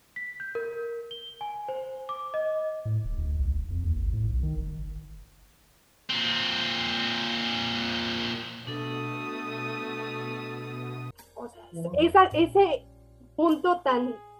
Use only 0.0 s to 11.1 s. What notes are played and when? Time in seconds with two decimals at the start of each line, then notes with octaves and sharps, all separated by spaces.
0.16 B6
0.40 G6
0.55 A#4
1.11 G7
1.41 G#5
1.69 C5
2.09 D6
2.34 D#5
2.85 A2
3.04 D1
3.18 D2
3.39 B1
3.55 E1
3.70 F2
3.84 D#2
3.96 G#1
4.13 A2
4.29 B1
4.43 D#3
4.57 F#1
6.10 A#2 C4
8.67 B2 A3 D4 A4 D#6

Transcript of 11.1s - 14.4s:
o sea, No. esa- ese punto tan